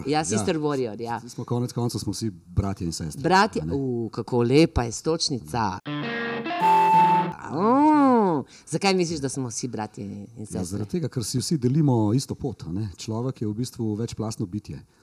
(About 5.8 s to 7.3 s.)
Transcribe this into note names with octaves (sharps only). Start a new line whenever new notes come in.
D3
C#2 A#3
E4 F5
F3 G4 A5
E3 F#3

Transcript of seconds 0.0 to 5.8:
Ja, sister warrior, ja. Zdaj smo konec koncev smo vsi bratje in sestre. Bratje, uh, kako lepa je stočnica.